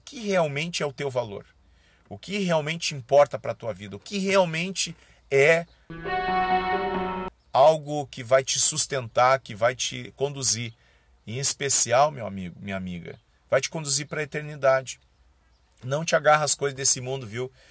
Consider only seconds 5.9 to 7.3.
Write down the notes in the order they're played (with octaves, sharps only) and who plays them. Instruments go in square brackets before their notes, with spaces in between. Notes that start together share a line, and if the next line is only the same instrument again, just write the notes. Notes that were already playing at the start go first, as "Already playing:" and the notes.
Already playing: [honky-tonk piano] E3
[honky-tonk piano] G3 [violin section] F#4
[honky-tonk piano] F#2
F#2
G3
F#2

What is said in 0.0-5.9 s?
O que realmente é o teu valor? O que realmente importa para a tua vida? O que realmente é